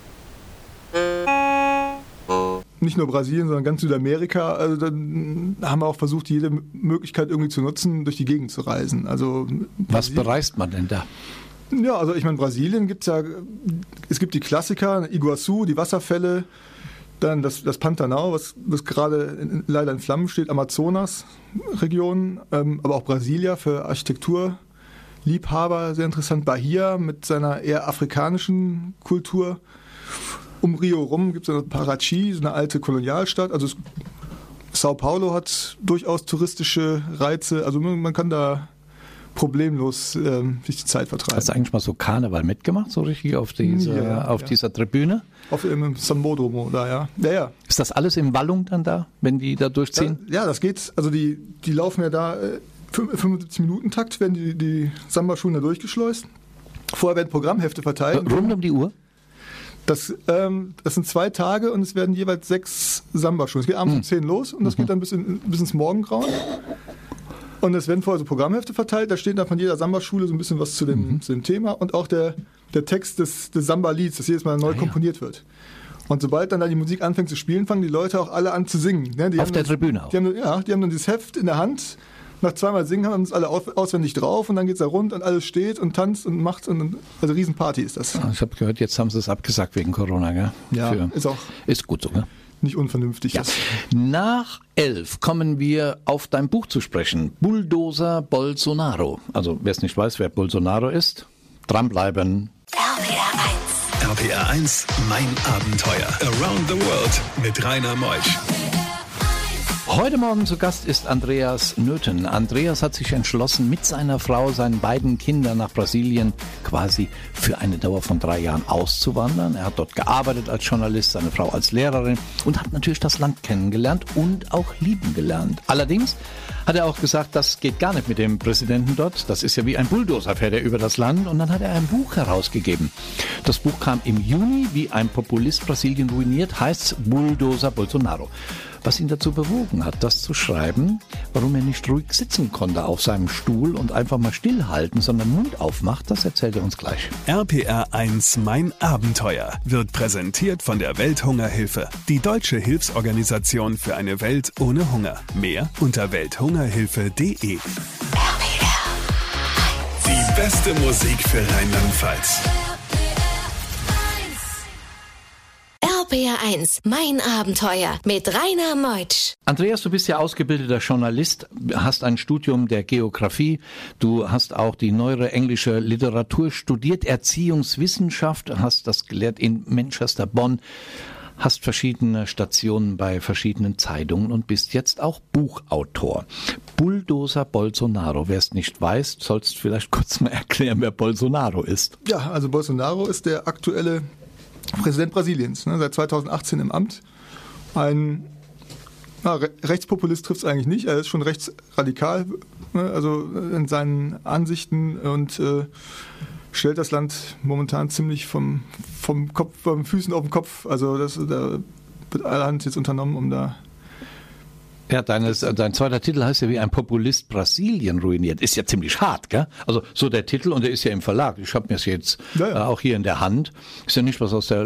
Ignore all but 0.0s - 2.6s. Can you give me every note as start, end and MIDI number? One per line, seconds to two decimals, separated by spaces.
0.94 1.23 53
1.27 2.02 61
2.29 2.56 42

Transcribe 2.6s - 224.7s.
nicht nur Brasilien, sondern ganz Südamerika, also dann haben wir auch versucht, jede Möglichkeit irgendwie zu nutzen, durch die Gegend zu reisen. Also Was bereist man denn da? Ja, also ich meine, Brasilien gibt es ja, es gibt die Klassiker, Iguazu, die Wasserfälle, dann das, das Pantanal, was, was gerade in, leider in Flammen steht, Amazonas-Region, ähm, aber auch Brasilia für Architekturliebhaber, sehr interessant. Bahia mit seiner eher afrikanischen Kultur. Um Rio rum gibt es noch Parachi, so eine alte Kolonialstadt. Also es, Sao Paulo hat durchaus touristische Reize. Also man, man kann da problemlos ähm, sich die Zeit vertreiben. Hast du eigentlich mal so Karneval mitgemacht, so richtig auf, diese, ja, auf ja. dieser Tribüne? Auf im San Bodromo, da ja. ja. ja. Ist das alles in Wallung dann da, wenn die da durchziehen? Ja, das geht. Also die, die laufen ja da äh, 75 Minuten Takt, werden die, die Samba-Schulen da durchgeschleust. Vorher werden Programmhefte verteilt. Äh, rund um die Uhr? Das, ähm, das sind zwei Tage und es werden jeweils sechs Samba-Schulen. Es geht abends hm. um 10 los und das mhm. geht dann bis, in, bis ins Morgengrauen. Und es werden vorher so Programmhefte verteilt, da steht dann von jeder Samba-Schule so ein bisschen was zu dem, mhm. zu dem Thema und auch der, der Text des, des Samba-Lieds, das jedes Mal neu ah, komponiert ja. wird. Und sobald dann da die Musik anfängt zu spielen, fangen die Leute auch alle an zu singen. Ne? Die Auf der dann, Tribüne auch? Die haben, ja, die haben dann dieses Heft in der Hand. Nach zweimal Singen haben uns alle auswendig drauf und dann geht es da rund und alles steht und tanzt und macht. Und, also Riesenparty ist das. Ich habe gehört, jetzt haben sie es abgesagt wegen Corona. Gell? Ja, Für, ist auch. Ist gut so. Gell? Nicht unvernünftig ja. ist. Nach elf kommen wir auf dein Buch zu sprechen. Bulldozer Bolsonaro. Also wer es nicht weiß, wer Bolsonaro ist, dranbleiben. RPR 1. RPR 1, mein Abenteuer. Around the World mit Rainer Meusch. Heute Morgen zu Gast ist Andreas Nöthen. Andreas hat sich entschlossen, mit seiner Frau, seinen beiden Kindern nach Brasilien quasi für eine Dauer von drei Jahren auszuwandern. Er hat dort gearbeitet als Journalist, seine Frau als Lehrerin und hat natürlich das Land kennengelernt und auch lieben gelernt. Allerdings hat er auch gesagt, das geht gar nicht mit dem Präsidenten dort. Das ist ja wie ein Bulldozer, fährt er über das Land. Und dann hat er ein Buch herausgegeben. Das Buch kam im Juni, wie ein Populist Brasilien ruiniert, heißt Bulldozer Bolsonaro was ihn dazu bewogen hat, das zu schreiben, warum er nicht ruhig sitzen konnte auf seinem Stuhl und einfach mal stillhalten, sondern Mund aufmacht, das erzählt er uns gleich. RPR 1 Mein Abenteuer wird präsentiert von der Welthungerhilfe, die deutsche Hilfsorganisation für eine Welt ohne Hunger. Mehr unter welthungerhilfe.de. Die beste Musik für Rheinland-Pfalz. RPR1, mein Abenteuer mit Rainer Meutsch. Andreas, du bist ja ausgebildeter Journalist, hast ein Studium der Geografie, du hast auch die neuere englische Literatur studiert, Erziehungswissenschaft, hast das gelehrt in Manchester, Bonn hast verschiedene Stationen bei verschiedenen Zeitungen und bist jetzt auch Buchautor. Bulldozer Bolsonaro. Wer es nicht weiß, sollst vielleicht kurz mal erklären, wer Bolsonaro ist. Ja, also Bolsonaro ist der aktuelle Präsident Brasiliens, ne, seit 2018 im Amt. Ein na, Rechtspopulist trifft es eigentlich nicht, er ist schon rechtsradikal, ne, also in seinen Ansichten und äh, stellt das Land momentan ziemlich vom, vom Kopf, vom Füßen auf den Kopf. Also das, da wird allerhand jetzt unternommen, um da ja, deines, dein zweiter Titel heißt ja wie ein Populist Brasilien ruiniert. Ist ja ziemlich hart, gell? Also so der Titel und der ist ja im Verlag. Ich habe mir es jetzt ja, ja. Äh, auch hier in der Hand. Ist ja nicht was aus der